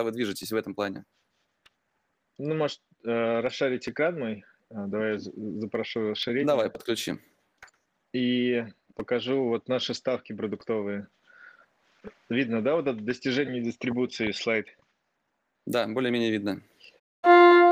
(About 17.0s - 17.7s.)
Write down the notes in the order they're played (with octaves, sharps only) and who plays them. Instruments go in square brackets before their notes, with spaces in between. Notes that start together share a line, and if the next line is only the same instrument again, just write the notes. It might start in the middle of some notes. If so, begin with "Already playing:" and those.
[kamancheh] F4